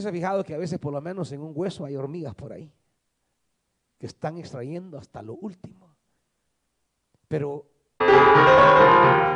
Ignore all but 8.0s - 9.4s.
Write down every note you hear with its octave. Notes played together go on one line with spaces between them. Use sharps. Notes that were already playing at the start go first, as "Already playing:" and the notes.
Already playing: F2
G4
F1 G#4
D#3 A#4
C5
F1 C#5
C5
F3 A#4
D#2